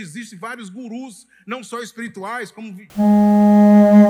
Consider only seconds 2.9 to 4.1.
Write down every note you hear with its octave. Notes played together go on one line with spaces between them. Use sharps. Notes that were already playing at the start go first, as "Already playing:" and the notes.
G#3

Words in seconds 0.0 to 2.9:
Existem vários gurus, não só espirituais, como